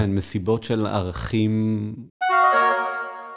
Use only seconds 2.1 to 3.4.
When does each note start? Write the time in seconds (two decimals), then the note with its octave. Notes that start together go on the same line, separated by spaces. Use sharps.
2.22 F#5
2.29 F#4 F5
2.43 D#5
2.52 A#3 A#4 C#5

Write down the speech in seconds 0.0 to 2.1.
כן, מסיבות של ערכים,